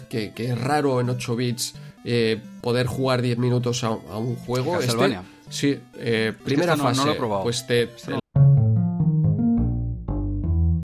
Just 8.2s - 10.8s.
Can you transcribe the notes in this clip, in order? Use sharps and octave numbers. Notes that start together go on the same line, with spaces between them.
C#3
A2
F3
D#3
G#2
A#3
A#1
G1
E2